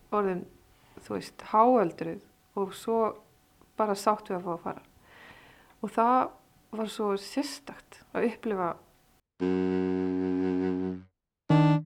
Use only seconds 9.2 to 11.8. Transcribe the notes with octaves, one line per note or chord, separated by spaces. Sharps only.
F#2
D#3 D4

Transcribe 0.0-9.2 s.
orðin þú veist, háöldruð og svo bara sátt við að fá að fara. Og það var svo sérstakt að upplifa